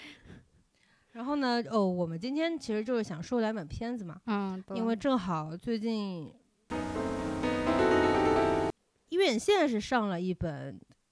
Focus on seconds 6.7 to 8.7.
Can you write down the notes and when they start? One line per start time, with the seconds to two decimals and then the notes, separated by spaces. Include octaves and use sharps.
6.71 F#2 B3 D#4
6.95 F#2 A3 C4
7.19 D#3
7.43 D#3 B3 D#4
7.66 F#2 C4 E4
7.79 F#4 A4
7.91 F#2 D#4 F#4
8.03 F#4 A4
8.14 D#3 G4
8.25 A4
8.36 D#3 E4 G4